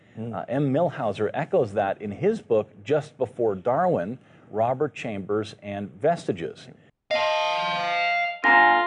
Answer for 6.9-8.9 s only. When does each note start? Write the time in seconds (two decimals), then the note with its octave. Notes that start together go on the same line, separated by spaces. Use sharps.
7.11 D#5 F5 A5
8.44 D3 F4 G#5 A#5 A#6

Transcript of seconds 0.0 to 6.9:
Mm. Uh, M. Millhauser echoes that in his book just before Darwin, Robert Chambers and Vestiges.